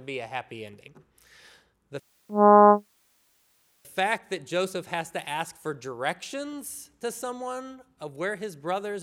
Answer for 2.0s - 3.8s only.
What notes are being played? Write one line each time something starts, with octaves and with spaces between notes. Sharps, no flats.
G#3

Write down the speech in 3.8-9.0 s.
fact that Joseph has to ask for directions to someone of where his brothers